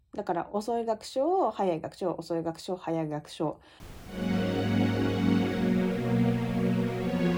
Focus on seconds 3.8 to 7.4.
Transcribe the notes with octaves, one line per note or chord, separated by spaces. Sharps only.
G#2 F#3 A#3 C#4 F#5
B2 F#3 A#3
F2 F3 B3 C#5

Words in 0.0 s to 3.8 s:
だから遅い楽章、早い楽章、遅い楽章、早い楽章